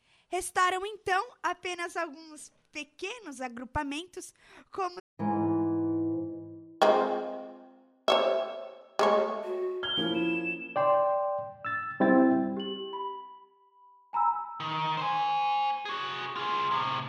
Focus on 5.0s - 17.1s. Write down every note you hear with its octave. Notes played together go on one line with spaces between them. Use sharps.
G#2 E3
G#3 C4 F4
C5 C#5 E5
G#3 A3 C#5
F#4
F6 G#6 G7
F3 A#3 C#4 E4
E7
D5 G5 C6
E6 A6
G3 C4 E4 G5 A6
G4 F#7
B5
G#5 A#5 B5 E6
D#3
C5 G#5
F#4 G#4
F4 G#4
A2 C3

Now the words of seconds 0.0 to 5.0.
Restaram então apenas alguns pequenos agrupamentos como